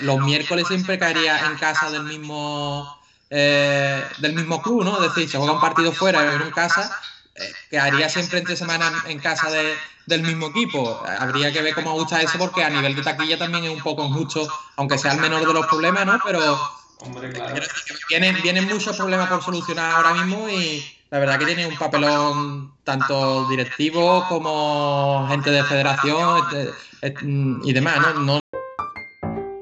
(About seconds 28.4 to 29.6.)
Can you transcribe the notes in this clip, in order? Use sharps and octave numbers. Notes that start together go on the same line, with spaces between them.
C5
D6
C7
A1
G4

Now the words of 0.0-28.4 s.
los miércoles siempre caería en casa del mismo eh, del mismo club, ¿no? Es decir, si juega un partido fuera y en casa, eh, quedaría siempre entre semanas en casa de, del mismo equipo. Habría que ver cómo gusta eso porque a nivel de taquilla también es un poco injusto, aunque sea el menor de los problemas, ¿no? Pero vienen, vienen muchos problemas por solucionar ahora mismo y la verdad que tiene un papelón tanto directivo como gente de federación y demás, ¿no?